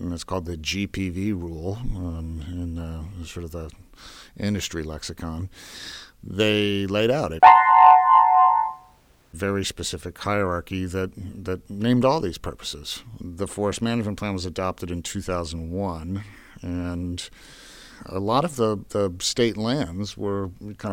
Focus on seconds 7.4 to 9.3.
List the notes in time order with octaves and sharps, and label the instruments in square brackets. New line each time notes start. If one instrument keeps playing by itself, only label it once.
[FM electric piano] F#5 A5 A#5 C6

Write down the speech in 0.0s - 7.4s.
and it's called the GPV rule um, in uh, sort of the industry lexicon, they laid out a